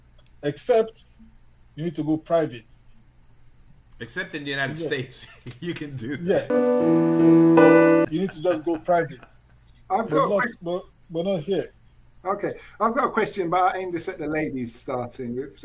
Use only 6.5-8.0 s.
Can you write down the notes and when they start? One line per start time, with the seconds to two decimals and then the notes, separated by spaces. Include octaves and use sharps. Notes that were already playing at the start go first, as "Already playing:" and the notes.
Already playing: B3 D4
6.80 E3
7.19 E3
7.57 D4 B4